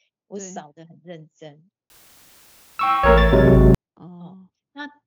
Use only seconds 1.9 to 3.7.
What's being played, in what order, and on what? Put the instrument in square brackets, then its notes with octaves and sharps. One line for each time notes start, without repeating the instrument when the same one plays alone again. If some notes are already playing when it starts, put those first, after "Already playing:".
[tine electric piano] G5 C#6 E6
[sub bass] A1 [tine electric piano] A3 A#4 C#5
[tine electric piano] A6
C3 F#3 G#3
[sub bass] G#1